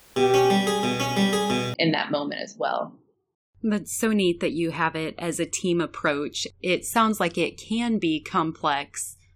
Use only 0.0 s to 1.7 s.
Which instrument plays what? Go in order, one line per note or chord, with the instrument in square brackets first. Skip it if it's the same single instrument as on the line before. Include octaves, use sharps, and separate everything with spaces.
[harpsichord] B2 [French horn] G4
[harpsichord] C#4
G3
G#4
B2
C#4
G3
G#4
B2